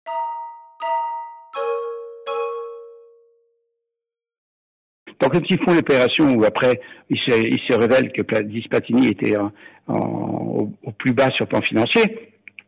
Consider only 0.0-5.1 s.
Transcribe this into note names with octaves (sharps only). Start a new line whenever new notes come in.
E5 A#5 D#6
E5 A#5 D#6
A#4 C#5 G#5 C#6 E6
A#4 C#5 G#5 C#6 E6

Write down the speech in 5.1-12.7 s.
Donc, quand ils font l'opération où après, il se, il révèle que Pla- 10 Platini était en- en- au, au plus bas sur le plan financier,